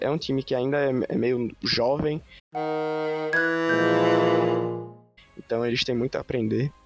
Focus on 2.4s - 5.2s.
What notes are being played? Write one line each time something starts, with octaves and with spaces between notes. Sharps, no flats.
D#3 F#5
E3 F#6 G#6
A#2 F3 G#3 G6